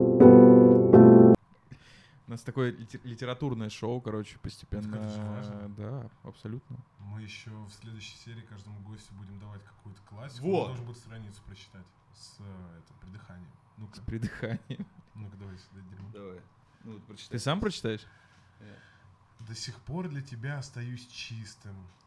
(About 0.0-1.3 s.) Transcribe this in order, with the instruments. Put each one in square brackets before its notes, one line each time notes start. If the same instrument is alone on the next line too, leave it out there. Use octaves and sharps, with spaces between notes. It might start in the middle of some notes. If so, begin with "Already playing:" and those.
Already playing: [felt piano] B2 G3 C4 F4 A4
[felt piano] B2 G3 C4 F4 A4 [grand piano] B3
[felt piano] B2 G3 C4 F4 A4 [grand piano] A3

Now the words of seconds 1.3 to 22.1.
У нас такое лите- литературное шоу, короче, постепенно. Ну, это. Да, абсолютно. Мы еще в следующей серии каждому гостю будем давать какую-то классику. Вот. Он должен будет страницу прочитать с э, это, придыханием. Ну-ка, С придыханием. ну-ка, давай сюда дерьмо. Давай. Ну, вот прочитай. Ты сам прочитаешь? До сих пор для тебя остаюсь чистым,